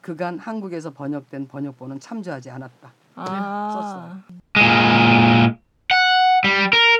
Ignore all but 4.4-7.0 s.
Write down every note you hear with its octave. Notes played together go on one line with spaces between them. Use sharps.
A#2 G#3
F#5
G3
A#4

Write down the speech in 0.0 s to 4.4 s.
그간 한국에서 번역된 번역본은 참조하지 않았다. 아, 썼어요.